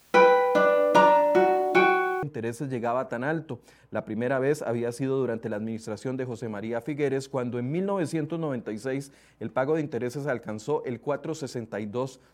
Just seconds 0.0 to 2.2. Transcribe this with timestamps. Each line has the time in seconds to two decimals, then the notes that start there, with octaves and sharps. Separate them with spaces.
0.14 B4 G5
0.55 D4
0.95 D4 A#5
1.35 F#4
1.75 F#4 G5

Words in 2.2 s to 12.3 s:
intereses llegaba tan alto. La primera vez había sido durante la administración de José María Figueres, cuando en 1996 el pago de intereses alcanzó el 4,62